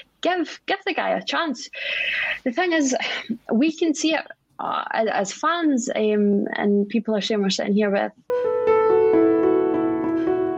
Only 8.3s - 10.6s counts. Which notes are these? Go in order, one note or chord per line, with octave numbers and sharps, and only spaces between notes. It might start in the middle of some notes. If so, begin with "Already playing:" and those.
Already playing: B4
A4
A4
F#4
E4
F#4
E4
E4
F#4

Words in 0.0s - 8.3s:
give give the guy a chance. The thing is, we can see it uh, as fans, um, and people are saying we're sitting here with,